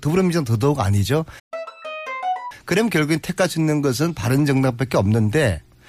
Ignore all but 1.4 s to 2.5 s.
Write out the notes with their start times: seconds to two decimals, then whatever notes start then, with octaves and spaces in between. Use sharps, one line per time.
1.53 E5
1.67 E6
1.85 D#5
2.06 C5
2.23 F#5
2.36 B5